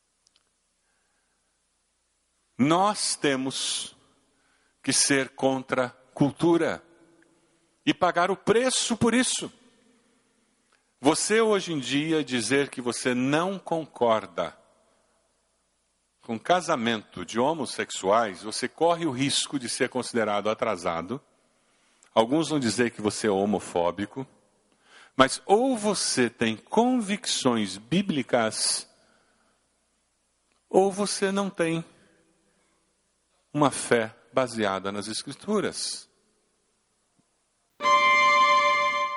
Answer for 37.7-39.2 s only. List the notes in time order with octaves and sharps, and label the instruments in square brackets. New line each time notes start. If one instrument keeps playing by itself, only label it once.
[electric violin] D5 C6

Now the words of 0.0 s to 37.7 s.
Nós temos que ser contra cultura e pagar o preço por isso. Você hoje em dia dizer que você não concorda com casamento de homossexuais, você corre o risco de ser considerado atrasado. Alguns vão dizer que você é homofóbico. Mas ou você tem convicções bíblicas, ou você não tem uma fé baseada nas Escrituras.